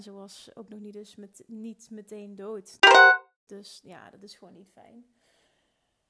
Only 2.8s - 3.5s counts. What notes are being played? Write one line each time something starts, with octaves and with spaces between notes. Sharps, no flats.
G4 A#4 C5 F#5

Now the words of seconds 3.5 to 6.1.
Dus ja, dat is gewoon niet fijn.